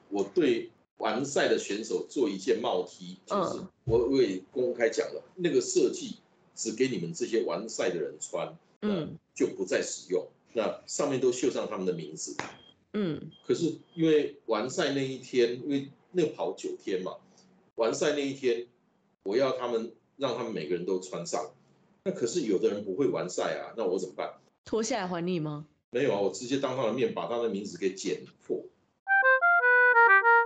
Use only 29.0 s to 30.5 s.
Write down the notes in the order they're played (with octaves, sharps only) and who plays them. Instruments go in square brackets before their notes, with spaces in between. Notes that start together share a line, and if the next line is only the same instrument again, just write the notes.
[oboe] G5
C5
F5
B4
A#4
G4
A#4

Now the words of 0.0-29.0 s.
我对完赛的选手做一件帽 T，就是我我也公开讲了，那个设计 只给你们这些完赛的人穿，嗯，就不再使用。那上面都绣上他们的名字。嗯，可是因为完赛那一天，因为那跑九天嘛，完赛那一天，我要他们让他们每个人都穿上。那可是有的人不会完赛啊，那我怎么办？脱下来还你吗？没有啊，我直接当他的面把他的名字给剪破。